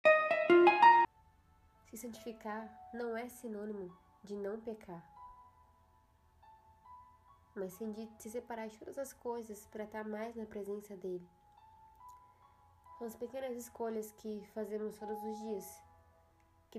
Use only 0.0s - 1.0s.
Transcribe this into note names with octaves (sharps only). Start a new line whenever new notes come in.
D#5
E5
F4
G#5
A#5